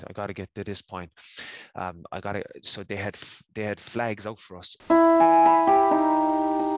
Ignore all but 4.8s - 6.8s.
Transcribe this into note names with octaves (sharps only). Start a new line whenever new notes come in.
E4
G#5
B5
G4
D#4
A#5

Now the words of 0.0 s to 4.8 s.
I got to get to this point. Um, I got to. So they had they had flags out for us.